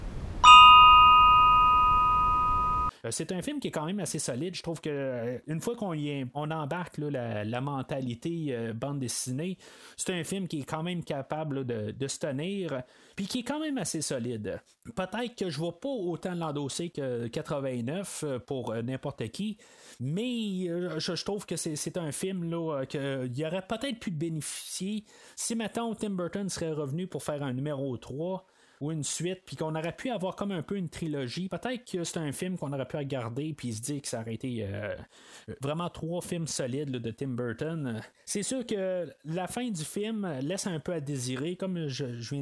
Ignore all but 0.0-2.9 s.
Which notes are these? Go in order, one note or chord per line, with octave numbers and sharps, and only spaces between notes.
B5 D#6 D#7 F7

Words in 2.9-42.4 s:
c'est un film qui est quand même assez solide. Je trouve que une fois qu'on on embarque la, mentalité bande dessinée, c'est un film qui est quand même capable de, de se tenir, puis qui est quand même assez solide. Peut-être que je ne vais pas autant l'endosser que 89 euh, pour euh, n'importe qui. Mais euh, je, trouve que c'est un film là, qu'il aurait peut-être pu bénéficier si maintenant Tim Burton serait revenu pour faire un numéro 3 ou une suite, puis qu'on aurait pu avoir comme un peu une trilogie. Peut-être que c'est un film qu'on aurait pu regarder, puis se dire que ça aurait été euh, vraiment trois films solides de Tim Burton. C'est sûr que la fin du film laisse un peu à désirer, comme je, viens